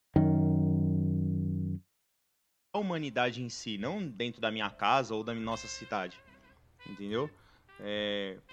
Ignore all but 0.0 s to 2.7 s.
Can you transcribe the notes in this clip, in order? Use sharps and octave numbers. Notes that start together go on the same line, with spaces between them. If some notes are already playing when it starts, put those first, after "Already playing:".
F#2 D#3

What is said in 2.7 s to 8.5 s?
humanidade em si, não dentro da minha casa ou da nossa cidade, entendeu? É,